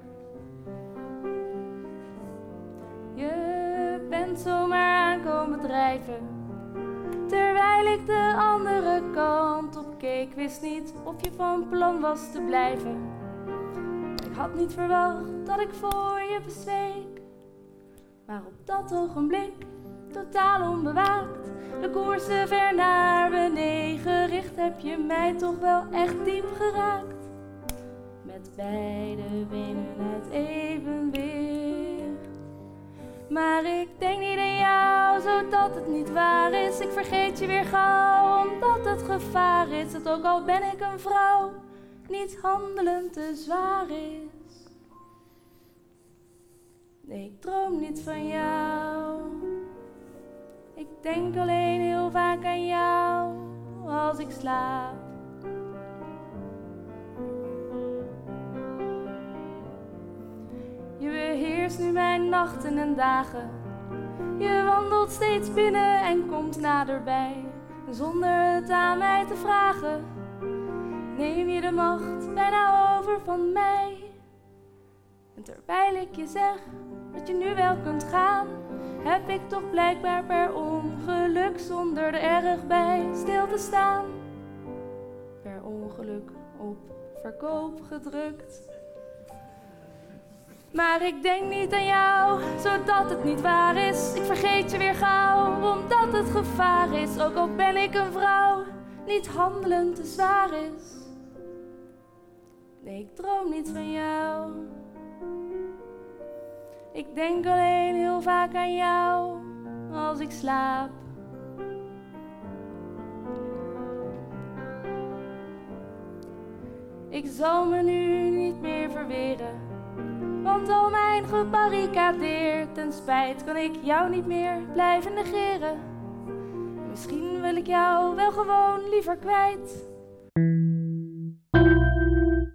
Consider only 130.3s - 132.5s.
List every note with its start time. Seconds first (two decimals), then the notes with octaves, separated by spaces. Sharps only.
130.36 E3
131.54 B1 E4 F4 G6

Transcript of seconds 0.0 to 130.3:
Je bent zomaar aankomen drijven. Terwijl ik de andere kant op keek, wist niet of je van plan was te blijven. Ik had niet verwacht dat ik voor je bezweek. Maar op dat ogenblik, totaal onbewaakt, de koersen ver naar beneden gericht, heb je mij toch wel echt diep geraakt. Met beide benen uit evenwicht. Maar ik denk niet aan jou, zodat het niet waar is. Ik vergeet je weer gauw, omdat het gevaar is. Dat ook al ben ik een vrouw, niet handelen te zwaar is. Nee, ik droom niet van jou. Ik denk alleen heel vaak aan jou als ik slaap. Je beheerst nu mijn nachten en dagen. Je wandelt steeds binnen en komt naderbij, zonder het aan mij te vragen. Neem je de macht bijna over van mij. En terwijl ik je zeg dat je nu wel kunt gaan, heb ik toch blijkbaar per ongeluk zonder er erg bij stil te staan. Per ongeluk op verkoop gedrukt. Maar ik denk niet aan jou, zodat het niet waar is. Ik vergeet je weer gauw, omdat het gevaar is. Ook al ben ik een vrouw, niet handelen te zwaar is. Nee, ik droom niet van jou. Ik denk alleen heel vaak aan jou als ik slaap. Ik zal me nu niet meer verweren. Want al mijn gebarricadeerd ten spijt kan ik jou niet meer blijven negeren. Misschien wil ik jou wel gewoon liever kwijt.